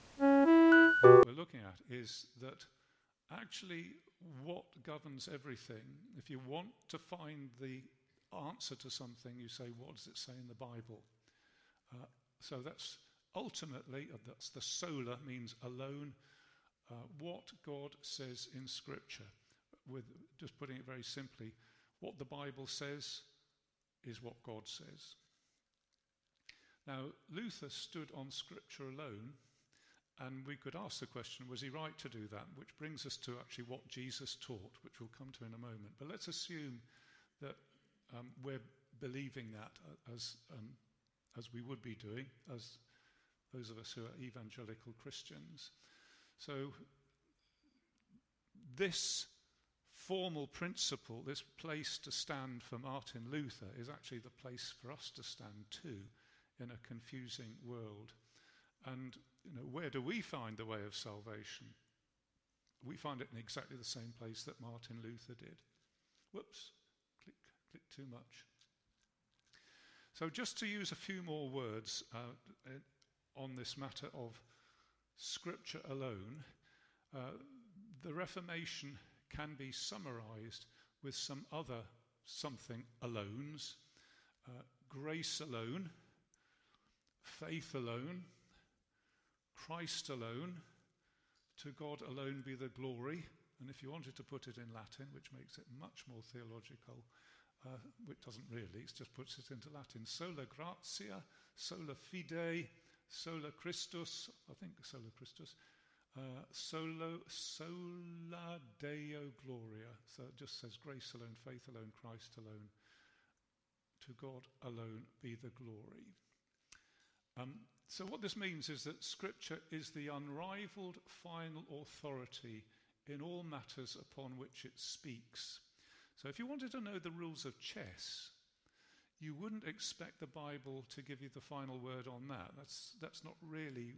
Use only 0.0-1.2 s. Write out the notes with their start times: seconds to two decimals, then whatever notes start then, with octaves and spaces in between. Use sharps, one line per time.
0.20 C#4
0.46 E4
0.72 F#6
1.04 B2 F#4 G4 B4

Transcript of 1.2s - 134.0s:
we're looking at is that actually what governs everything, if you want to find the answer to something, you say, what does it say in the Bible? Uh, so that's ultimately, uh, that's the sola means alone, uh, what God says in Scripture. With just putting it very simply, what the Bible says is what God says. Now, Luther stood on Scripture alone, and we could ask the question was he right to do that? Which brings us to actually what Jesus taught, which we'll come to in a moment. But let's assume that um, we're believing that as, um, as we would be doing, as those of us who are evangelical Christians. So, this formal principle, this place to stand for Martin Luther, is actually the place for us to stand too in a confusing world. And you know, where do we find the way of salvation? We find it in exactly the same place that Martin Luther did. Whoops, click, click too much. So, just to use a few more words uh, on this matter of Scripture alone, uh, the Reformation can be summarized with some other something alones. Uh, grace alone, faith alone, Christ alone, to God alone be the glory. And if you wanted to put it in Latin, which makes it much more theological, uh, which doesn't really, it just puts it into Latin. Sola gratia, sola fide, sola Christus, I think sola Christus, uh, solo, sola Deo gloria. So it just says grace alone, faith alone, Christ alone. To God alone be the glory. Um, so, what this means is that Scripture is the unrivaled final authority in all matters upon which it speaks. So, if you wanted to know the rules of chess, you wouldn't expect the Bible to give you the final word on that. That's, that's not really